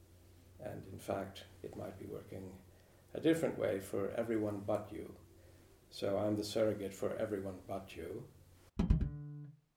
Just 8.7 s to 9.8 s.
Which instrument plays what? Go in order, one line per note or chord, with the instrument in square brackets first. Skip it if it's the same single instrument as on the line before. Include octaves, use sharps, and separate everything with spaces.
[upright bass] F3
D#3
D3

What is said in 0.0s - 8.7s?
and in fact, it might be working a different way for everyone but you. So I'm the surrogate for everyone but you.